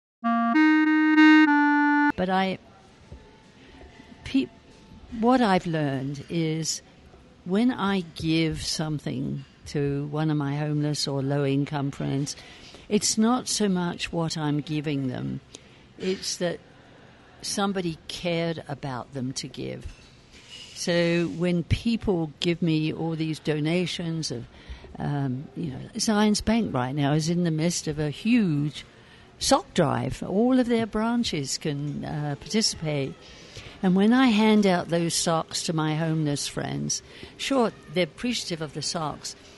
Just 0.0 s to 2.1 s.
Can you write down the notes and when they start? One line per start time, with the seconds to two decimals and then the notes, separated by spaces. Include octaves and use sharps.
0.25 A#3
0.54 D#4
0.86 D#4
1.16 D#4
1.47 D4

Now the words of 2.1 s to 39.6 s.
but I, pe- what I've learned is when I give something to one of my homeless or low income friends, it's not so much what I'm giving them, it's that somebody cared about them to give. So when people give me all these donations of, um, you know, Zions Bank right now is in the midst of a huge sock drive. All of their branches can uh, participate. And when I hand out those socks to my homeless friends, sure, they're appreciative of the socks,